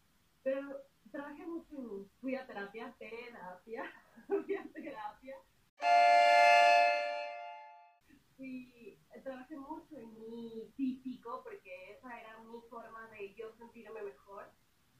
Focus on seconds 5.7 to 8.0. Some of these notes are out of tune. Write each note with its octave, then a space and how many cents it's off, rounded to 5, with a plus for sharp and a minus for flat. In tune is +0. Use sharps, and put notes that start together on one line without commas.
D5 +0 F5 +0 A5 -30